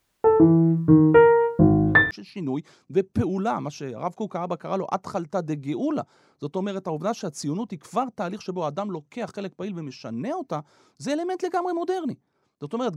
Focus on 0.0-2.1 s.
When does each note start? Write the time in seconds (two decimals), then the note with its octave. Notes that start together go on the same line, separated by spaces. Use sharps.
0.24 A4
0.40 E3
0.88 D#3
1.14 A#4
1.59 G#1
1.95 A6